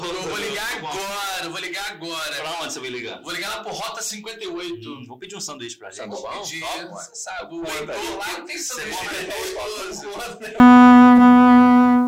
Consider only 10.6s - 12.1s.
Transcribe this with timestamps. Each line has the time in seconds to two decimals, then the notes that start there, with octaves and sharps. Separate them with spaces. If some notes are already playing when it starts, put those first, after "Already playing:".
Already playing: B3
11.19 B3